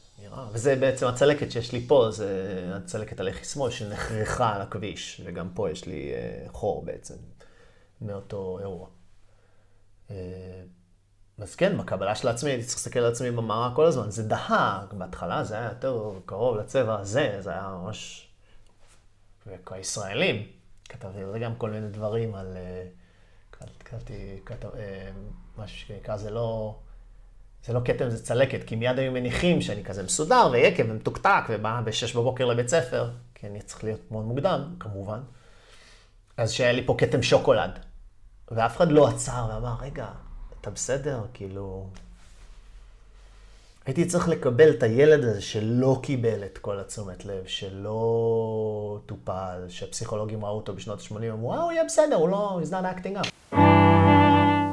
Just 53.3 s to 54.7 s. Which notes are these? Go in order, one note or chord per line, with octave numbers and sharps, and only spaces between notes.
G2 E3 D4
D4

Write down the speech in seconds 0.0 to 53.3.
נראה, וזה בעצם הצלקת שיש לי פה, זה הצלקת הלחי שמאל שנחרחה על הכביש, וגם פה יש לי אה, חור בעצם, מאותו אירוע. אה, אז כן, בקבלה של עצמי, הייתי צריך להסתכל על עצמי במראה כל הזמן. זה דהה, בהתחלה זה היה יותר קרוב לצבע הזה, זה היה ממש... הישראלים, כתבתי על זה גם כל מיני דברים על... אה, כתבתי, כתב, אה, משהו שנקרא, זה לא... זה לא כתם, זה צלקת, כי מיד היו מניחים שאני כזה מסודר ויקב ומתוקתק ובא ב-6 בבוקר לבית ספר, כי אני צריך להיות מאוד מוקדם, כמובן. אז שהיה לי פה כתם שוקולד. ואף אחד לא עצר ואמר, רגע, אתה בסדר? כאילו... הייתי צריך לקבל את הילד הזה שלא קיבל את כל התשומת לב, שלא טופל, שהפסיכולוגים ראו אותו בשנות ה-80, אמרו, אה, הוא יהיה בסדר, הוא לא, he's not acting up,